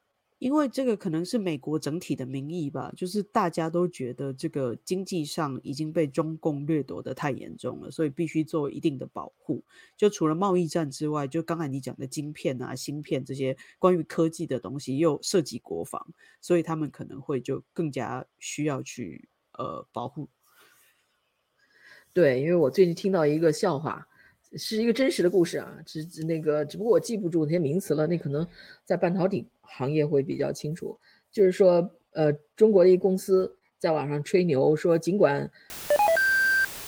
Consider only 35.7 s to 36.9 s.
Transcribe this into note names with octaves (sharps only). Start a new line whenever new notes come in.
D5
G#5
E5
G6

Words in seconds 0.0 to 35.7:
因为这个可能是美国整体的民意吧，就是大家都觉得这个经济上已经被中共掠夺的太严重了，所以必须做一定的保护。就除了贸易战之外，就刚才你讲的晶片啊、芯片这些关于科技的东西，又涉及国防，所以他们可能会就更加需要去呃保护。对，因为我最近听到一个笑话。是一个真实的故事啊，只只那个，只不过我记不住那些名词了。那可能在半导体行业会比较清楚。就是说，呃，中国的一公司在网上吹牛说，尽管